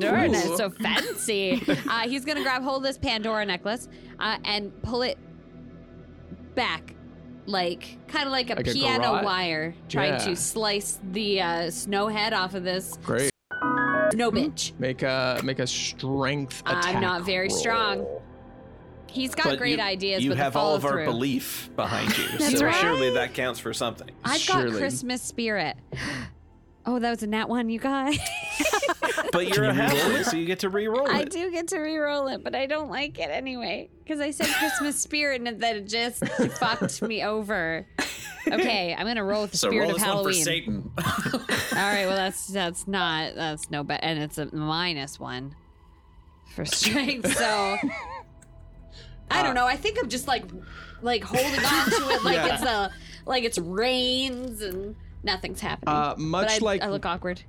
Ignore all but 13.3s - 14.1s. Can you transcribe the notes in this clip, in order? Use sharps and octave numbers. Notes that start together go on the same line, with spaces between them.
F#6
C#3 B3 D#4 B5 D#6
G#6
C#6 F#6
D#5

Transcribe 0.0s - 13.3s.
Pandora! That's so fancy. uh, he's gonna grab hold of this Pandora necklace uh, and pull it back, like kind of like a Like piano garrote? wire, trying Yeah. to slice the uh, snow head off of this Great.